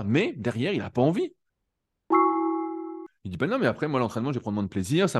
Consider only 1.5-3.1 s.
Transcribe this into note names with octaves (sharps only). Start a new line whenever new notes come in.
E4 F#4 G#5 C#6 E6 C7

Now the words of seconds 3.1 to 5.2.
Il dit, ben non, mais après, moi, l'entraînement, je vais prendre moins de plaisir, ça